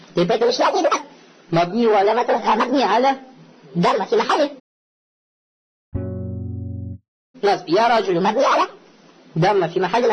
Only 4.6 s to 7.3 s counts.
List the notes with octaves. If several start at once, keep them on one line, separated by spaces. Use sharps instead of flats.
F#2 A#2 F#3 C#4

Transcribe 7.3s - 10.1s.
نصب يا رجل. مبني على ضمة في محل.